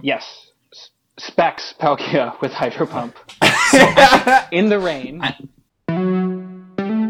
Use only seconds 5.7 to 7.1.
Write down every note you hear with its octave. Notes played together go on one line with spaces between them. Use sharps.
E3
F#3
G3
A3